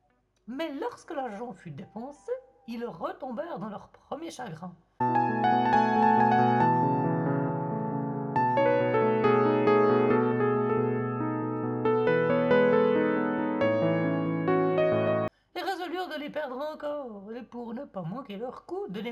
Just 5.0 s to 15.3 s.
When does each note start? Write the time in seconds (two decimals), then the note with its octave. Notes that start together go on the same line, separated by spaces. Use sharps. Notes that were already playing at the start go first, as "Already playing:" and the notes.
Already playing: B2 A5
5.08 E4
5.15 G#5
5.29 A3
5.44 F#5
5.52 B2
5.65 A5
5.73 A3 G#5
5.96 A3
6.03 A5
6.17 B2 G#5
6.32 F#5
6.38 B2
6.60 E3 A5
6.83 C#3
7.04 E3
7.26 C#3
7.49 C#3
7.71 A3
7.92 C#3
8.14 C#3
8.36 B2 A5
8.57 D#4 C#5
8.66 B4
8.80 B2
8.94 A4
9.02 A3
9.24 B2 G#4
9.45 D#4
9.66 A3 G#4
9.89 B2
10.10 B2 A4
10.32 B2
10.40 G#4
10.54 A3
10.70 A4
10.77 B2
10.99 B2
11.20 D#4
11.42 B2
11.63 B2
11.85 B3 A4
12.07 E3 B4
12.29 B3 C#5
12.51 G#3 B4
12.73 G#3 A4
12.95 D#4
13.17 B3
13.38 D#4
13.61 A2 C#5
13.82 E3
14.04 C#4
14.26 E3
14.48 C#4 F#4
14.71 C#4
14.78 D#5
14.92 A2
15.07 D#5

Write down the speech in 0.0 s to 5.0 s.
Mais lorsque l'argent fut dépensé, ils retombèrent dans leur premier chagrin,